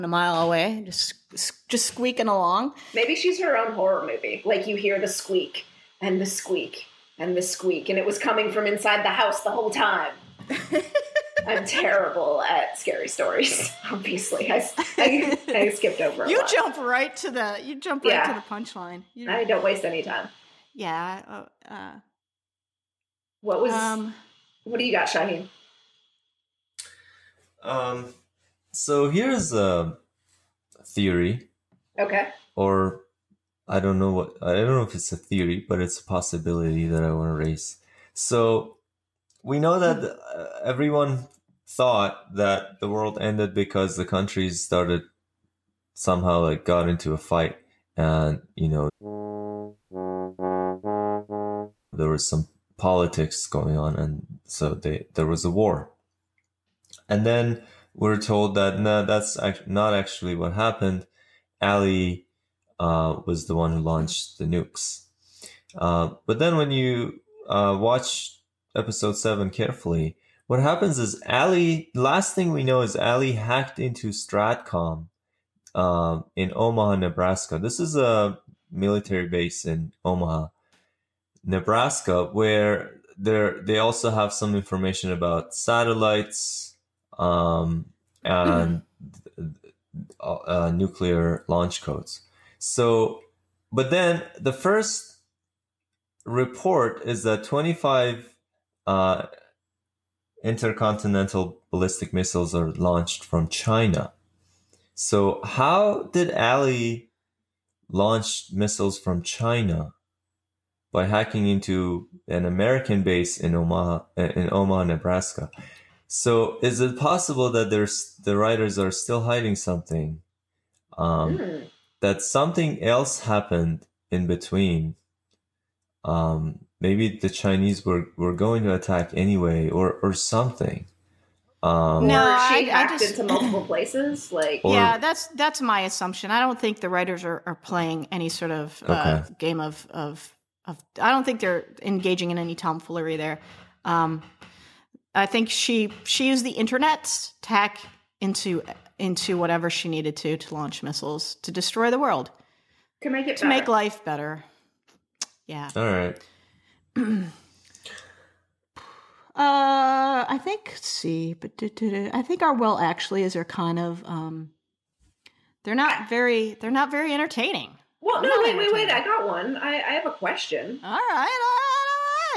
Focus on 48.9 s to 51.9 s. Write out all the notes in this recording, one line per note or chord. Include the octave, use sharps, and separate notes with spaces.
G#2
F#2
F#2
G#2
G#2